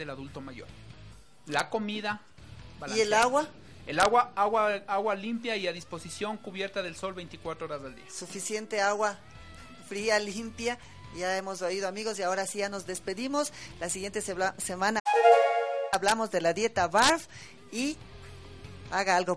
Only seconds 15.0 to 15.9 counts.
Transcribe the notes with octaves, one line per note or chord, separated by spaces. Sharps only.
G#5
A#4
F5
C#5